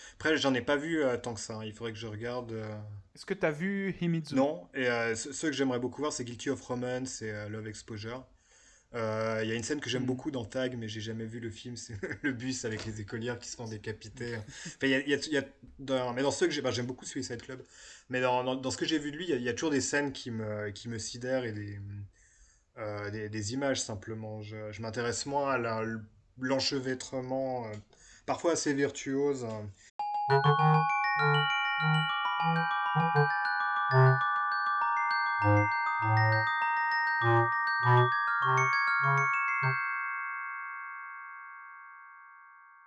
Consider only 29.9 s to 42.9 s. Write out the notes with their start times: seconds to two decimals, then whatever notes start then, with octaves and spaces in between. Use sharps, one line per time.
29.99 G#5
30.14 G#5
30.30 C#3 F#6
30.44 D3 C#6
30.59 D#3 G#5
30.74 G#5
30.89 D7
31.04 A#6
31.19 D3 F6
31.34 F#7
31.50 D7
31.65 A#6
31.80 D#3 F6
31.94 F#7
32.09 D6
32.25 B5
32.40 E3 G#5
32.56 G6
32.71 D6
32.86 B5
32.95 D#3
33.00 E3 G#5
33.15 D3 G6
33.30 A6
33.45 F#6
33.60 D6
33.76 D6
33.91 C3 A6
34.06 F#6
34.21 D6
34.36 D6
34.52 G6
34.66 D6
34.81 A#5
34.97 C7
35.11 G6
35.26 D6
35.42 G#2 A#5
35.57 C7
35.72 G6
35.86 D#6
36.02 A2 A#5
36.17 A#6
36.32 G6
36.47 D#6
36.62 A#5
36.77 A#6
36.92 A#6
37.07 G6
37.22 A#2 D6
37.37 D6
37.52 A#6
37.67 G6
37.83 B2 D6
37.97 D6
38.12 G#6
38.28 F6
38.42 C3 C#6
38.58 C#7
38.73 G#6
38.87 F6
39.02 C#3 C#6
39.18 C#7
39.34 E7
39.48 C7
39.63 C3 G6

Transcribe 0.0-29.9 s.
Après, j'en ai pas vu euh, tant que ça. Hein. Il faudrait que je regarde. Euh. Est-ce que tu as vu Himitsu? Non. Et ceux que j'aimerais beaucoup voir, c'est Guilty of Romance et Love Exposure. Il y a une scène que j'aime mm. beaucoup dans Tag, mais j'ai jamais vu le film. C'est le bus avec les écolières qui se font décapiter. Enfin, y y a, dans, mais dans ceux que bah, j'aime beaucoup Suicide Club. Mais dans, dans, ce que j'ai vu de lui, il y, a toujours des scènes qui me, qui me sidèrent et des, euh, des, images simplement. Je, m'intéresse moins à l'enchevêtrement, euh, parfois assez virtuose, hein,